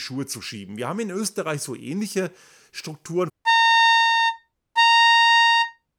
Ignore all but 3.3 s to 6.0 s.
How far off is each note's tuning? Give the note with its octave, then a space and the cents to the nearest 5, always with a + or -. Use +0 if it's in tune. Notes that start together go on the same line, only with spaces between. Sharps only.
A#5 -30
A#5 -10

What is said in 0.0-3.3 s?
Schuhe zu schieben. Wir haben in Österreich so ähnliche Strukturen.